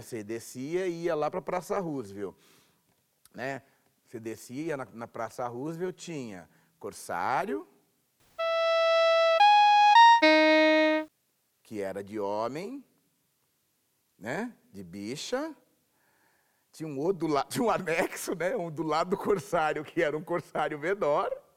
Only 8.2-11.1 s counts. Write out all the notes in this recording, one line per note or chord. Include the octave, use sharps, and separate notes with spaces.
E5
G#5
A#5
D#4